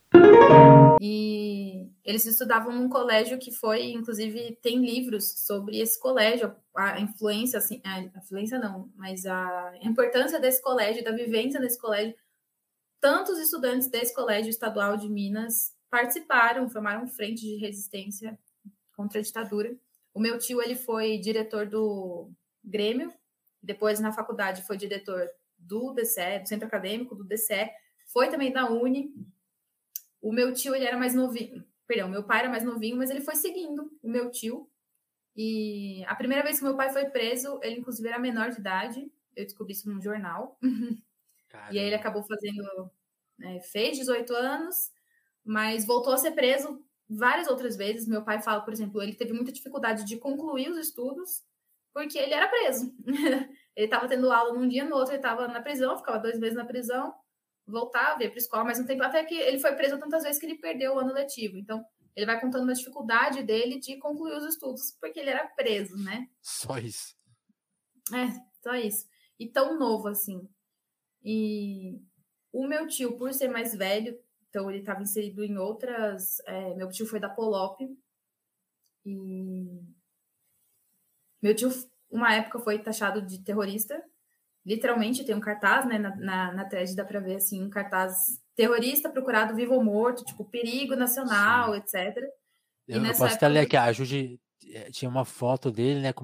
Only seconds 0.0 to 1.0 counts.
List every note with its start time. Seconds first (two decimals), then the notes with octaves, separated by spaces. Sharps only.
0.15 F4
0.24 G#4
0.33 A#4
0.41 C#5
0.49 D#2 C#3 A#3 A#4 D#5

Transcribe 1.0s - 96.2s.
E eles estudavam num colégio que foi, inclusive, tem livros sobre esse colégio, a influência, assim, a influência não, mas a importância desse colégio, da vivência desse colégio. Tantos estudantes desse colégio estadual de Minas participaram, formaram frente de resistência contra a ditadura. O meu tio ele foi diretor do Grêmio, depois na faculdade foi diretor do DCE, do Centro Acadêmico do DCE, foi também da Uni. O meu tio ele era mais novinho, perdão, meu pai era mais novinho, mas ele foi seguindo o meu tio. E a primeira vez que meu pai foi preso, ele inclusive era menor de idade. Eu descobri isso num jornal. e aí ele acabou fazendo, né, fez 18 anos, mas voltou a ser preso várias outras vezes. Meu pai fala, por exemplo, ele teve muita dificuldade de concluir os estudos porque ele era preso. ele estava tendo aula num dia, no outro ele estava na prisão, ficava dois meses na prisão, voltava, ia para escola mais um tempo, até que ele foi preso tantas vezes que ele perdeu o ano letivo. Então, ele vai contando uma dificuldade dele de concluir os estudos porque ele era preso, né? Só isso. É, só isso. E tão novo assim. E o meu tio, por ser mais velho, então ele estava inserido em outras. É, meu tio foi da Polop. E meu tio, uma época, foi taxado de terrorista. Literalmente tem um cartaz, né? Na, na, na thread dá para ver assim, um cartaz terrorista procurado vivo ou morto, tipo perigo nacional, Sim. etc. Eu, eu posso até ler aqui, a Judy eh, tinha uma foto dele, né, com